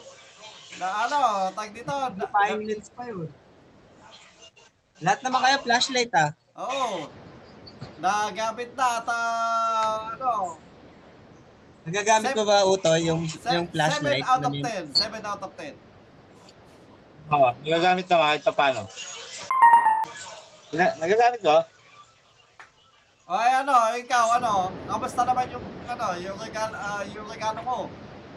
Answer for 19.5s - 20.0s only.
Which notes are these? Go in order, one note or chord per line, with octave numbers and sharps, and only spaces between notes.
C6
A#5
A#5
A5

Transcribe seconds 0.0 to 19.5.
na ano, tag dito, na, Five minutes pa yun. Lahat naman kayo flashlight ah. Oo. Nagamit na at ah, ano, Nagagamit ko ba Utoy yung yung 7 flashlight? out na of may- 10. 7 out of 10. Oo, nagagamit naman kahit pa paano.